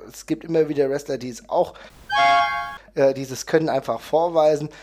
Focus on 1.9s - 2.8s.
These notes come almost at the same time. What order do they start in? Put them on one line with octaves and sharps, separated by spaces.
G6 G#5 C#6 F5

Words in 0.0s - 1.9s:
Es gibt immer wieder Wrestler, die es auch